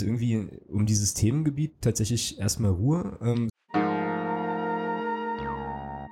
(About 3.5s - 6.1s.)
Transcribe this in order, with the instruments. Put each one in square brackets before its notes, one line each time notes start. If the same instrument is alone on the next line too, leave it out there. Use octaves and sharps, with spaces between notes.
[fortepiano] G#2 [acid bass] F3 [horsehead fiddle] A3 A#5 [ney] A#4
[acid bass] C#2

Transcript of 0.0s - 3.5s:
irgendwie um dieses Themengebiet tatsächlich erstmal Ruhe, ähm,